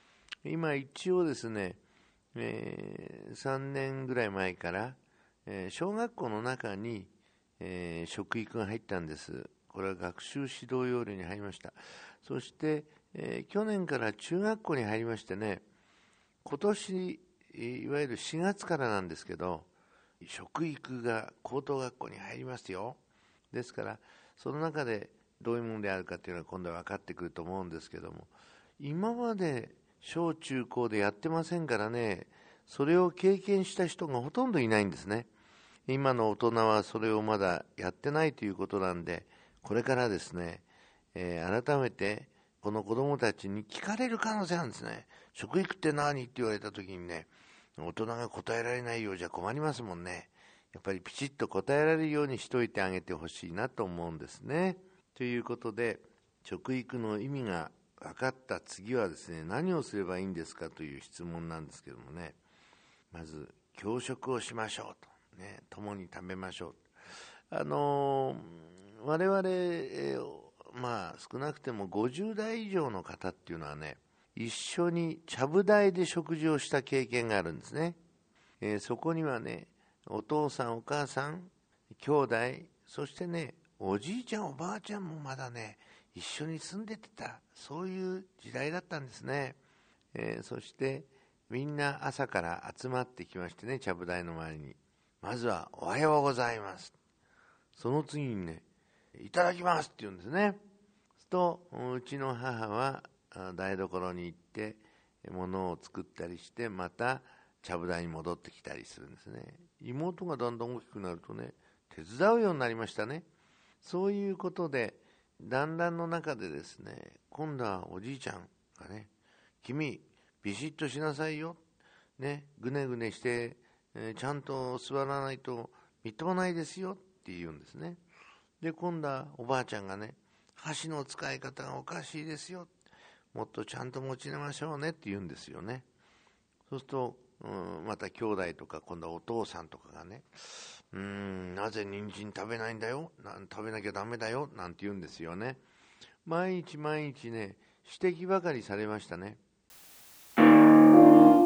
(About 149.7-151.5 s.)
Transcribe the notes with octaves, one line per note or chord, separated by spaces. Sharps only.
A#2 D#3
A#3 D4 F4